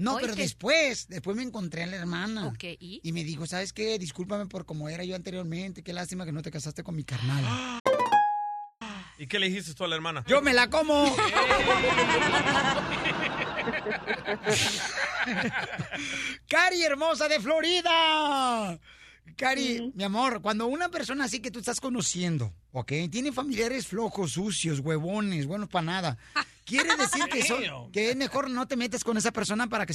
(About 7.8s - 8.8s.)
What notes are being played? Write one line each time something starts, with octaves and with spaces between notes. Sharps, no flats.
C5
D5
B4
A#5
G#5